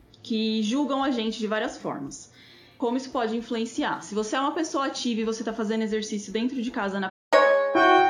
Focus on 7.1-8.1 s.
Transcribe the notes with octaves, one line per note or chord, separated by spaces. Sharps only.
G#3 C#5
E4 F#4 G5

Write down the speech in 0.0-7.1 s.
que julgam a gente de várias formas como isso pode influenciar. Se você é uma pessoa ativa e você está fazendo exercício dentro de casa na